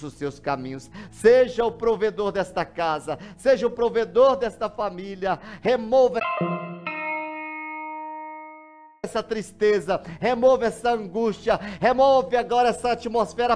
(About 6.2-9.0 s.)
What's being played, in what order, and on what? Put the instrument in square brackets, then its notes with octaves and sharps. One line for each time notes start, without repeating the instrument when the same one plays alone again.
[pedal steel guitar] E5 F5 C6
[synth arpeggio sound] F3 D#5
[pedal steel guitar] D#4 [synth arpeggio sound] E6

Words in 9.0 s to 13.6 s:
essa tristeza, remova essa angústia, remove agora essa atmosfera